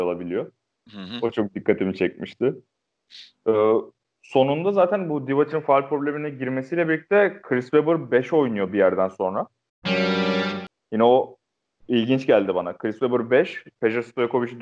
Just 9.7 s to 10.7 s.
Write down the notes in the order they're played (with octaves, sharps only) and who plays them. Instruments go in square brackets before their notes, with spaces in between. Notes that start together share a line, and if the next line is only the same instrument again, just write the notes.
[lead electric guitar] G2 [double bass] F#3 [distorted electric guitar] G3 [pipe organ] C#4 A#4 C#5